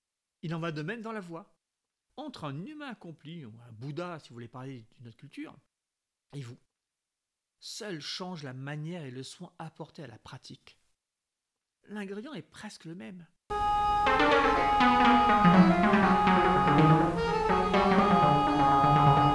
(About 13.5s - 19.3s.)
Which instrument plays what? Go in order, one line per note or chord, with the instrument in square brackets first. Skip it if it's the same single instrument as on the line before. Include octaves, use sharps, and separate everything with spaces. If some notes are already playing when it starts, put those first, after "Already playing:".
Already playing: [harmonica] G#4
[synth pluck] C4 [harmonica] A4
[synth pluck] D4 [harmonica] A#4
[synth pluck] C#4 [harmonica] A#4
[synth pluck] C4 [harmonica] A4
[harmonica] C#4 F4 G#4
[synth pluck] B3
B3
A#3
G#3
F3
[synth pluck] F#3 [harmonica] E4
[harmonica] F4
[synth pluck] G#3 [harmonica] G4
[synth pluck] G3
[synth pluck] F#3 [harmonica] C#4 F4 G#4
[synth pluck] F#3
F3
F#3
C#3
D3
D#3
E3
F3
[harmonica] A#4
G#4
A4
A4
[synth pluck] F#3 [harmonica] G#4
[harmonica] G#4
[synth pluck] G3 [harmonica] F#4
[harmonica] G4
[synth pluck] F#3
[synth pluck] G3 [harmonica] G#4
[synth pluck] F3
D3
[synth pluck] D3 [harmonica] G#4
[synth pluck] C#3
C#3
D3
D3
C#3
D3